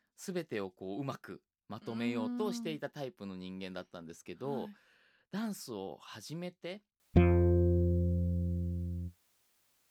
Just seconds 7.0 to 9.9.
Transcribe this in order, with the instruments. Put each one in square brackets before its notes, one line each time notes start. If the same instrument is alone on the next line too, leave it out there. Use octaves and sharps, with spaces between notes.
[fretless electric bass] F2 F3